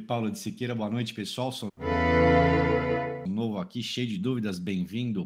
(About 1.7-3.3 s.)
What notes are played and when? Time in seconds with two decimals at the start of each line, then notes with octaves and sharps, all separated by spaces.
1.81 E2 C#3 E3 A4 B4 F5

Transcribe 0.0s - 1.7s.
Paulo de Siqueira, boa noite, pessoal. Sou